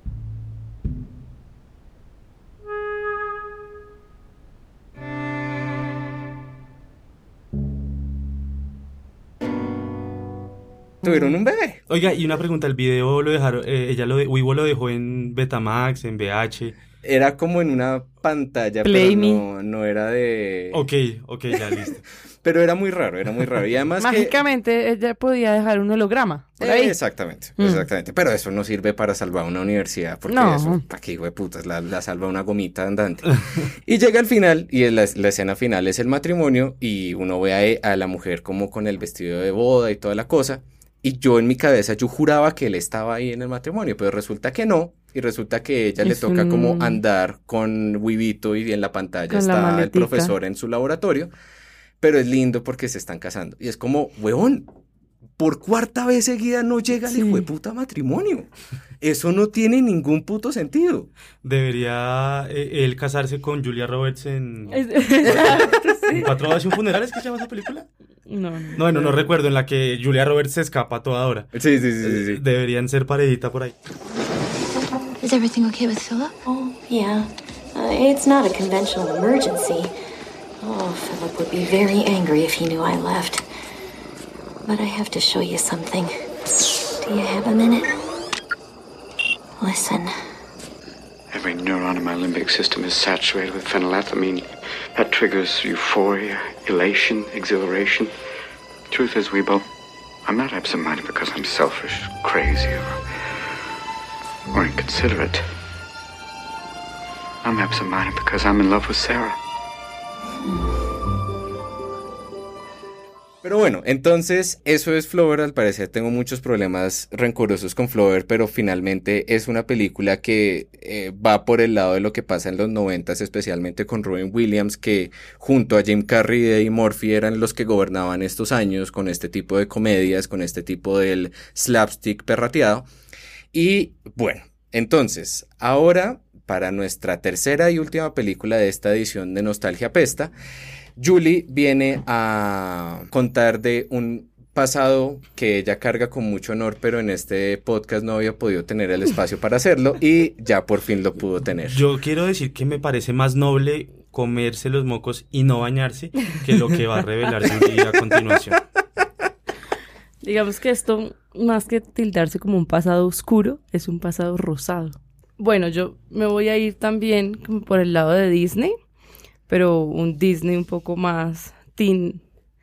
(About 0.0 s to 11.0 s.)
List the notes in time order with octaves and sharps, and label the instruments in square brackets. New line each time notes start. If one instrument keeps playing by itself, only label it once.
[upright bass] A1
B2
[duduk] G#4
[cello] C3 D4
[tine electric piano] C#2
[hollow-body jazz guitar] G2 B2 D#3 A#3 B3 D4